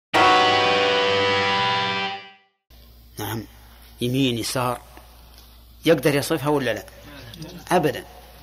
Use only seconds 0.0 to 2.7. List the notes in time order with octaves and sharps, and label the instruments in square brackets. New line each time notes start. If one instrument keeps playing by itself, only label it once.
[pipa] D#3 F#3 F#4 [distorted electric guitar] G4 B4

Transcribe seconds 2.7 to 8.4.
نعم. يمين يسار. يقدر يصفها ولا لا؟ أبدا.